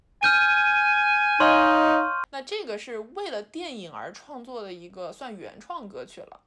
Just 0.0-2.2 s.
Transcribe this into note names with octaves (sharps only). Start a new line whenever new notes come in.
G#5 F6 G6 D#7
D#4 C#5 D#5 F5 C6 C#6 F6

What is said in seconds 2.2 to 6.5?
那这个是为了电影而创作的一个算原创歌曲了。